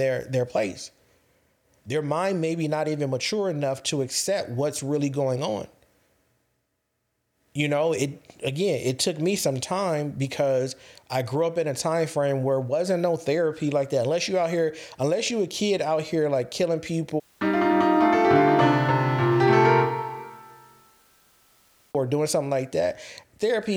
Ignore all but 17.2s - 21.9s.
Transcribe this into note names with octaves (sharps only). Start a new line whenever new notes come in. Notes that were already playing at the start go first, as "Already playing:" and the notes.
G3 D#4
F4
D#4
G3
D#4
A3 F4
A4
G4
D3
F4
D#4
C3 D4
C3
A#2
G4
A3 A4
A#4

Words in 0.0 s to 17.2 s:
their their place. Their mind maybe not even mature enough to accept what's really going on you know it again it took me some time because i grew up in a time frame where wasn't no therapy like that. Unless you out here unless you a kid out here like killing people